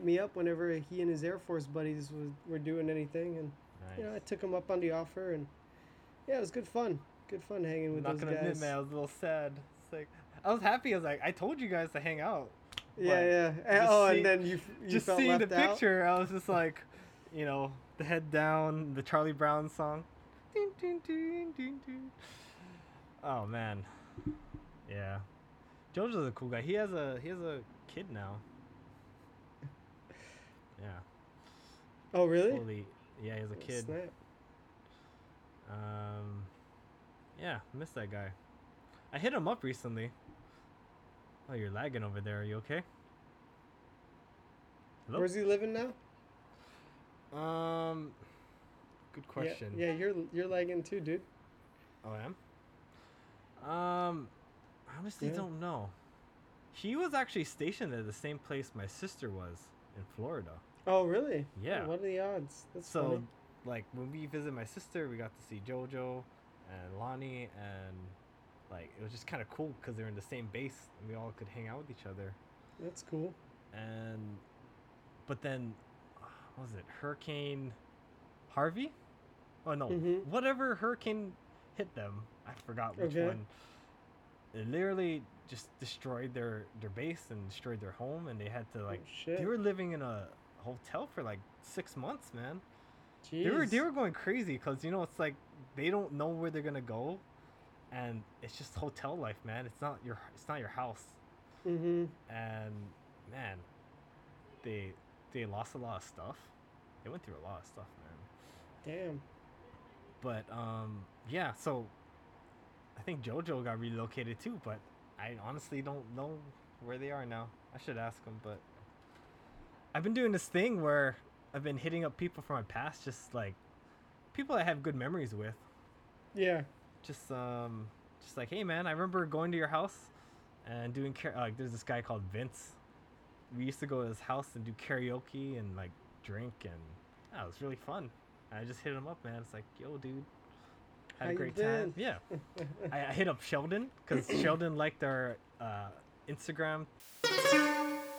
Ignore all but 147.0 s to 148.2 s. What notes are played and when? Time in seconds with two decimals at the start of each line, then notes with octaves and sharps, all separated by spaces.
147.24 A#4
147.31 F#4
147.38 C5
147.45 C#5
147.52 D4